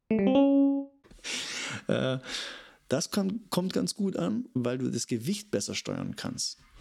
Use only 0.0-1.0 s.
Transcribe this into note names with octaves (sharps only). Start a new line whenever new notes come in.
A3
G3
C4
C#4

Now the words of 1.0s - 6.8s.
äh, das kann, kommt ganz gut an, weil du das Gewicht besser steuern kannst.